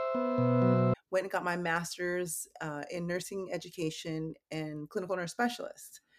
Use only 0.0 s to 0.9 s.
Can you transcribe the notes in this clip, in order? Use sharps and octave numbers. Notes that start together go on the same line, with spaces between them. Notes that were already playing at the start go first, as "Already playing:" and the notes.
Already playing: C5 E5
B3
B2
F#3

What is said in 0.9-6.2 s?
went and got my master's uh, in nursing education and clinical nurse specialist.